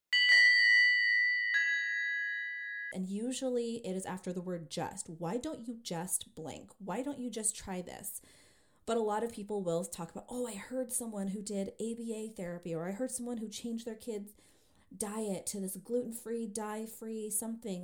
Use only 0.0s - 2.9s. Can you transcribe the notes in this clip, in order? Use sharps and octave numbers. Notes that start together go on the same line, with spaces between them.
B6 F#7
A#6 B6
G#6